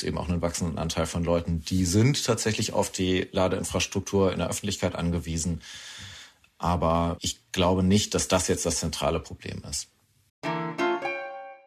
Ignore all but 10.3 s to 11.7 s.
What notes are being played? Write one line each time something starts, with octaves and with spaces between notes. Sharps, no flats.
D3 E3 A#3
A3 C#4 F4
C#5 G5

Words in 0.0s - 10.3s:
eben auch einen wachsenden Anteil von Leuten, die sind tatsächlich auf die Ladeinfrastruktur in der Öffentlichkeit angewiesen. Aber ich glaube nicht, dass das jetzt das zentrale Problem ist.